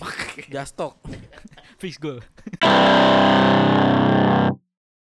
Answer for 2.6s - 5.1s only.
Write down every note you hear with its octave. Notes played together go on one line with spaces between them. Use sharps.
G2 C3 E4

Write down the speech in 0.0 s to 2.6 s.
Jastok. fix goal